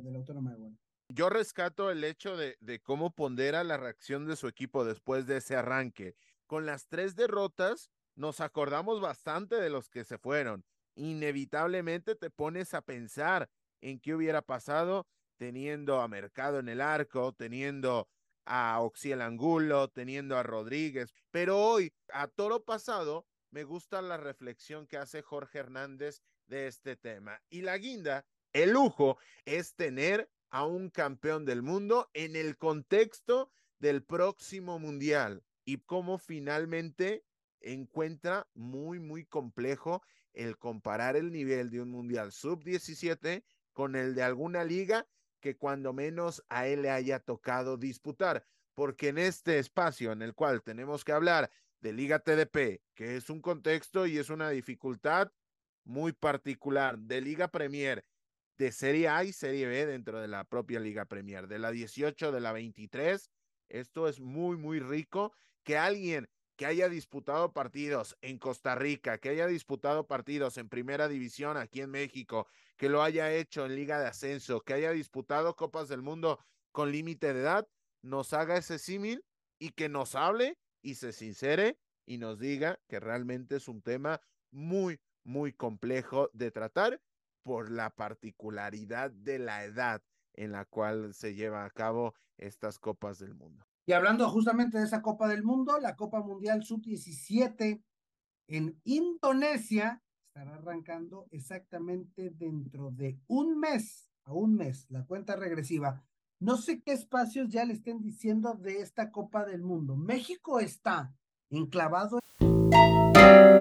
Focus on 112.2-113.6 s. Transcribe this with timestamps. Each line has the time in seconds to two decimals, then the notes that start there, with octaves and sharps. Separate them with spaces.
112.41 A1
112.72 E5 A#5
113.15 F#3 G3 C4 G#4 F5